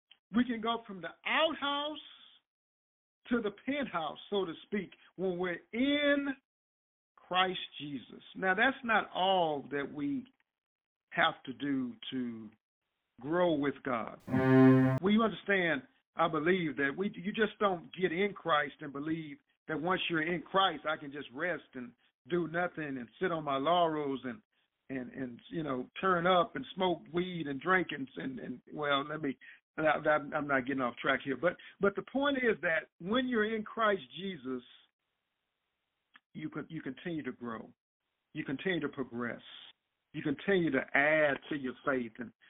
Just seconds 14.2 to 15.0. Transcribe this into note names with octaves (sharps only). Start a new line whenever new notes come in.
C3